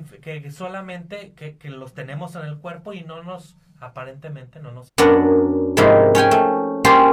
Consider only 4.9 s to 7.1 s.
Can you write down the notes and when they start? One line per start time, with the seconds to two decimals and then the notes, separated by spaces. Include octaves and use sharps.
4.98 F#2 B3 D4 A#4 F#5
5.77 G#2 C3 F3 A#3 D#4 E4
6.15 C#4 C#5 G5 G#5
6.31 A3
6.84 A#3 C#4 F4 G4 C5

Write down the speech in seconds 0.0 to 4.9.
que solamente que, que, los tenemos en el cuerpo y no nos, aparentemente no nos